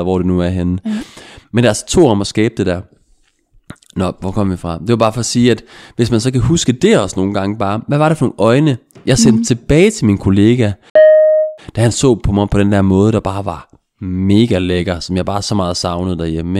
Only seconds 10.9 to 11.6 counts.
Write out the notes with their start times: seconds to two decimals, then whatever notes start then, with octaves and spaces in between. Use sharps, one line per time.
10.95 D#5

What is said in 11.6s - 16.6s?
da han så på mig på den der måde, der bare var mega lækker, som jeg bare så meget savnede derhjemme.